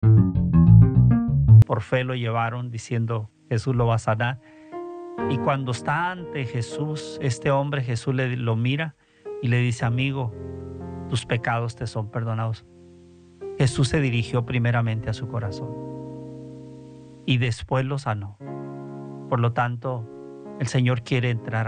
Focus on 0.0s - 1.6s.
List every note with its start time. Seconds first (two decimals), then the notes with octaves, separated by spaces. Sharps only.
0.03 A2
0.17 F#2
0.35 F1
0.53 E2
0.67 A1
0.82 C3
0.95 B1
1.11 A#3
1.28 C#2
1.48 A2